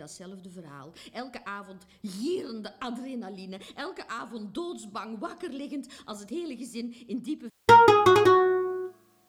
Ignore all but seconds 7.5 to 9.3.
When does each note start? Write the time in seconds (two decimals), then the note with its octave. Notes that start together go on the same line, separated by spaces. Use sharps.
7.69 A#4
7.88 G#4
8.06 F#4
8.16 G#4
8.25 F#4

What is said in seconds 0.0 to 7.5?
datzelfde verhaal. Elke avond gierende adrenaline. Elke avond doodsbang wakker liggend als het hele gezin in diepe